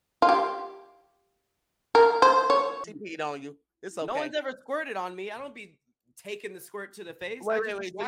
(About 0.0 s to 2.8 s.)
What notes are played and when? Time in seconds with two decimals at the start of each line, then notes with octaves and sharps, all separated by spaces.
0.22 F4
0.29 G4
1.95 A#4
2.22 C5
2.50 C#5